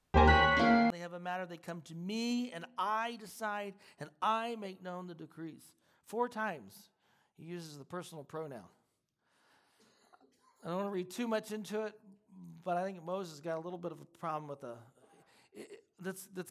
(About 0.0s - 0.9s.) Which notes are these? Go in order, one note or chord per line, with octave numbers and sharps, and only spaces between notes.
D#2 A#3 G4 C5 G#5 A#5
C#5 F#6 B6
A#3 D4 C7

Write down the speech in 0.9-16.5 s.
they have a matter, they come to me, and I decide, and I make known the decrees. Four times he uses the personal pronoun. I don't want to read too much into it, but I think Moses got a little bit of a problem with the. that's that's